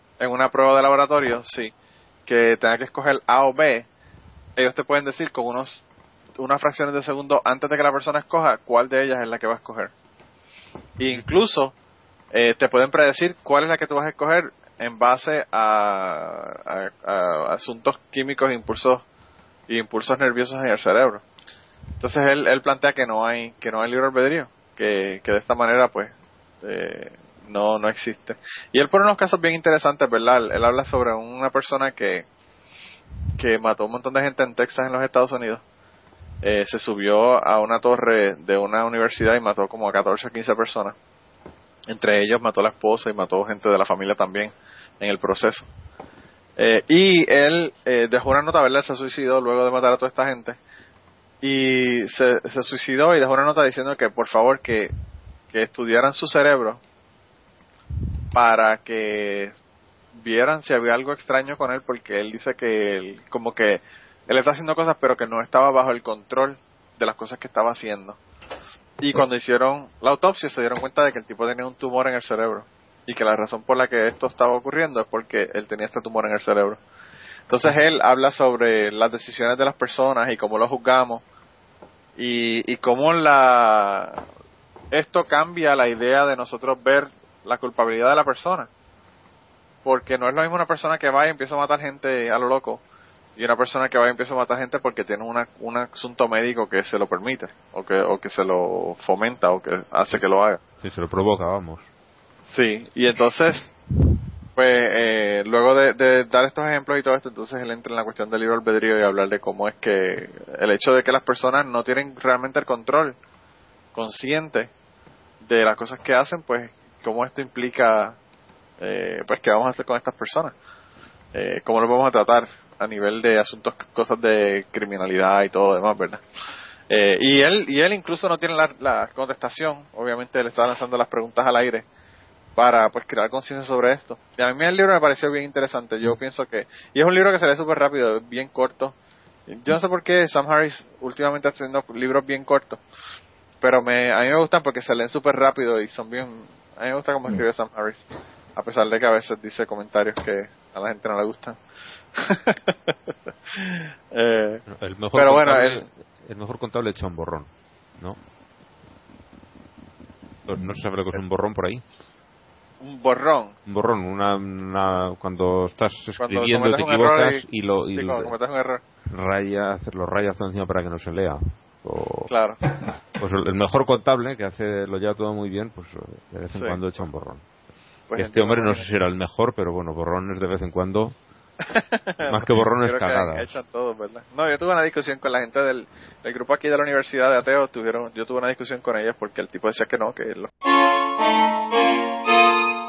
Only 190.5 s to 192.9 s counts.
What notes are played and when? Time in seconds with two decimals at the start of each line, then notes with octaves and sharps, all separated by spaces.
190.65 C#4 F4 A4 C#6
191.19 A3 D#4 A4
191.71 A#3 C#4 F4 C#6
192.25 A#3 F4 A4 D#6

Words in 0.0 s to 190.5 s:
en una prueba de laboratorio, sí, que tenga que escoger A o B, ellos te pueden decir con unos unas fracciones de segundo antes de que la persona escoja cuál de ellas es la que va a escoger. E incluso eh, te pueden predecir cuál es la que tú vas a escoger en base a, a- a asuntos químicos e impulsos y impulsos nerviosos en el cerebro. Entonces él, él plantea que no hay que no hay libre albedrío, que, que de esta manera pues eh, no no existe. Y él pone unos casos bien interesantes, ¿verdad? Él, habla sobre una persona que que mató un montón de gente en Texas en los Estados Unidos. Eh, se subió a una torre de una universidad y mató como a 14 o 15 personas. Entre ellos mató a la esposa y mató gente de la familia también en el proceso. Eh, y él eh, dejó una nota, ¿verdad? Se suicidó luego de matar a toda esta gente. Y se, suicidó y dejó una nota diciendo que por favor que, que estudiaran su cerebro para que vieran si había algo extraño con él porque él dice que él, como que él está haciendo cosas pero que no estaba bajo el control de las cosas que estaba haciendo. Y cuando hicieron la autopsia se dieron cuenta de que el tipo tenía un tumor en el cerebro y que la razón por la que esto estaba ocurriendo es porque él tenía este tumor en el cerebro. Entonces él habla sobre las decisiones de las personas y cómo lo juzgamos y, y cómo la esto cambia la idea de nosotros ver la culpabilidad de la persona. Porque no es lo mismo una persona que va y empieza a matar gente a lo loco y una persona que va y empieza a matar gente porque tiene una, un asunto médico que se lo permite o que, o que se lo fomenta o que hace que lo haga. Sí, se lo provoca, vamos. Sí, y entonces, pues eh, luego de, de dar estos ejemplos y todo esto, entonces él entra en la cuestión del libre albedrío y hablar de cómo es que el hecho de que las personas no tienen realmente el control consciente de las cosas que hacen, pues cómo esto implica, eh, pues qué vamos a hacer con estas personas, eh, cómo lo vamos a tratar a nivel de asuntos, cosas de criminalidad y todo lo demás, ¿verdad? Eh, y él y él incluso no tiene la, la contestación, obviamente él está lanzando las preguntas al aire para pues crear conciencia sobre esto. Y a mí el libro me pareció bien interesante, yo pienso que, y es un libro que se lee súper rápido, es bien corto. Yo no sé por qué Sam Harris últimamente está haciendo libros bien cortos, pero me, a mí me gustan porque se leen súper rápido y son bien, a mí me gusta cómo escribe Sam Harris, a pesar de que a veces dice comentarios que a la gente no le gustan. eh, El mejor Pero bueno, contable, él- el mejor contable echa un borrón, ¿no? No se sabe lo que es un borrón por ahí. Un borrón. Un borrón, una, una- cuando estás Cuando escribiendo cometes te equivocas y, lo y sí, lo- cuando un error. rayas, los rayas todo encima para que no se lea. O- Claro. Pues el mejor contable, que hace lo lleva todo muy bien, pues eh, de vez en Sí. cuando echa un borrón. Pues este hombre no sé si era el mejor, pero bueno, borrones de vez en cuando. Más que borrones, cagadas. echan todos, ¿verdad? No, yo tuve una discusión con la gente del, del grupo aquí de la Universidad de Ateos. Tuvieron, yo tuve una discusión con ellos porque el tipo decía que no, que los